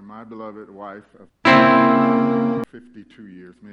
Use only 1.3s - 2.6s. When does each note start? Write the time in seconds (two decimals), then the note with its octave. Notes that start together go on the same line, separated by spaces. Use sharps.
1.45 C#3 A#3 C4 E4